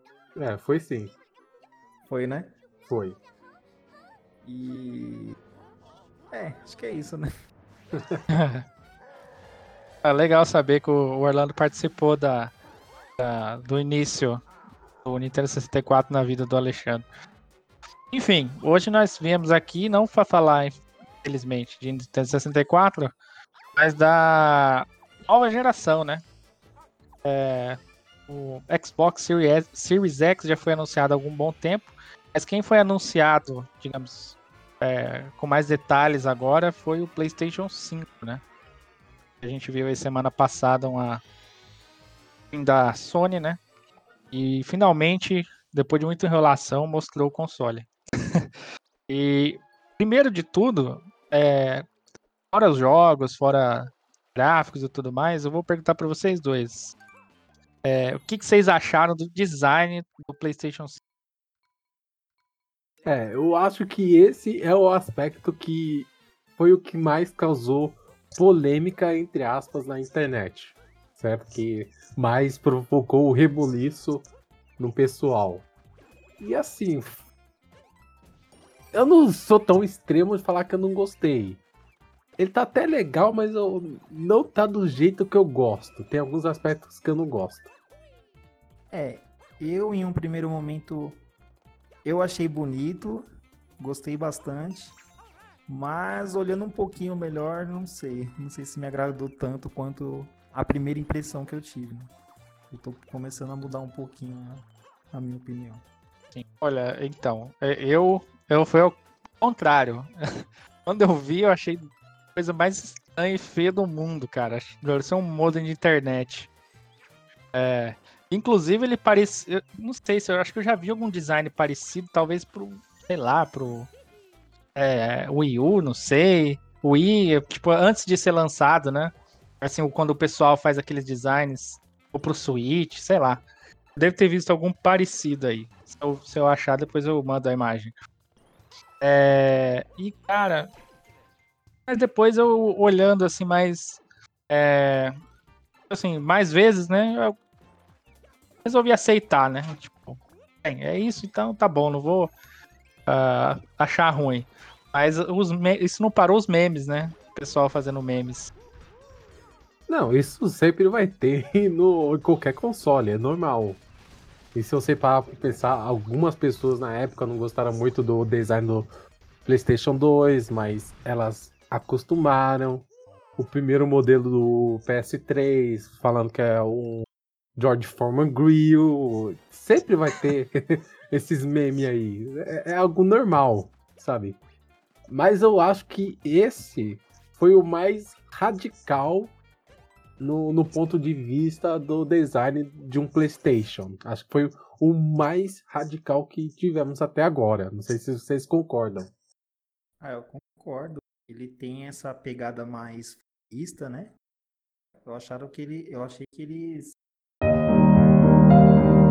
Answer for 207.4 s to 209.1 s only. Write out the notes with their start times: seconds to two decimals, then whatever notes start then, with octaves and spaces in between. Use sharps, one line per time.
207.42 D#2 D#5
207.68 D#3 G3 A#3
207.96 D#2
208.22 D#3 G3 A#3
208.50 D#2 F5
208.77 D#3 G3 A#3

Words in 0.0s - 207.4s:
É, foi sim. Foi, né? Foi. E é, acho que é isso, né? é legal saber que o Orlando participou da, da, do início do Nintendo 64 na vida do Alexandre. Enfim, hoje nós viemos aqui não para falar, infelizmente, de Nintendo 64, mas da nova geração, né? É, o Xbox Series, Series X já foi anunciado há algum bom tempo, mas quem foi anunciado, digamos, é, com mais detalhes agora foi o PlayStation 5, né? A gente viu aí semana passada uma da Sony, né? E finalmente, depois de muita enrolação, mostrou o console. e primeiro de tudo, é, fora os jogos, fora gráficos e tudo mais, eu vou perguntar para vocês dois. É, o que, que, vocês acharam do design do PlayStation 5? É, eu acho que esse é o aspecto que foi o que mais causou polêmica, entre aspas, na internet. Certo? Que mais provocou o rebuliço no pessoal. E assim. Eu não sou tão extremo de falar que eu não gostei. Ele tá até legal, mas eu, não tá do jeito que eu gosto. Tem alguns aspectos que eu não gosto. É, eu em um primeiro momento eu achei bonito, gostei bastante. Mas olhando um pouquinho melhor, não sei. Não sei se me agradou tanto quanto a primeira impressão que eu tive. Né? Eu tô começando a mudar um pouquinho a minha opinião. Sim. Olha, então, é, eu, eu fui ao contrário. Quando eu vi, eu achei coisa mais estranha e feia do mundo, cara. Parecia um modem de internet. É, Inclusive, ele parece. Eu não sei se eu acho que eu já vi algum design parecido, talvez pro. Sei lá, pro. É, Wii U, não sei. Wii, tipo, antes de ser lançado, né? Assim, quando o pessoal faz aqueles designs. Ou pro Switch, sei lá. Deve ter visto algum parecido aí. Se eu, se eu achar, depois eu mando a imagem. É, e, cara. Mas depois eu olhando assim mais. É, assim, mais vezes, né? Eu resolvi aceitar, né? Tipo, bem, é isso, então tá bom, não vou uh, achar ruim. Mas os isso não parou os memes, né? O pessoal fazendo memes. Não, isso sempre vai ter no, em qualquer console, é normal. E se você parar pra pensar, algumas pessoas na época não gostaram muito do design do PlayStation 2, mas elas acostumaram. O primeiro modelo do PS3, falando que é um George Foreman Grill. Sempre vai ter esses memes aí. É, é, algo normal, sabe? Mas eu acho que esse foi o mais radical no, no ponto de vista do design de um PlayStation. Acho que foi o mais radical que tivemos até agora. Não sei se vocês concordam. Ah, eu concordo. Ele tem essa pegada mais futurista, né? Eu acharam que ele, eu achei que eles